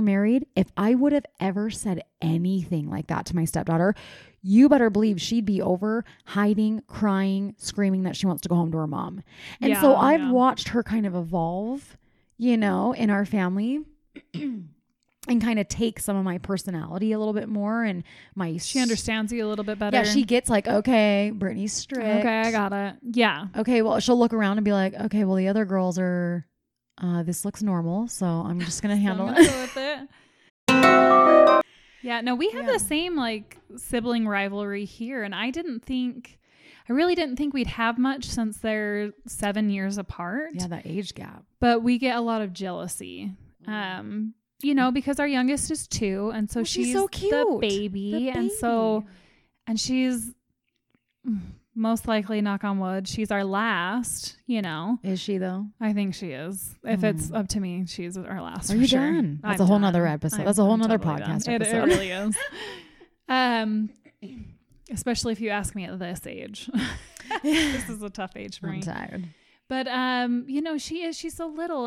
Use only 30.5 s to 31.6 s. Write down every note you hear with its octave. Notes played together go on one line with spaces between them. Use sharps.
C4 B4
F#4 E5
D6
E4 D5 D#5
C4 C#5 D#6